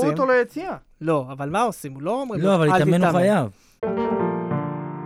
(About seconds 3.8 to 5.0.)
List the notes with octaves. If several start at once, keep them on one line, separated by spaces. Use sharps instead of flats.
A3
G3
A#3
A3
G3
F3
D3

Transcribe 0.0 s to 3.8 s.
שלחו אותו ליציאה. לא, אבל מה עושים? הוא לא אומרים לא, אבל להתאמן הוא חייב.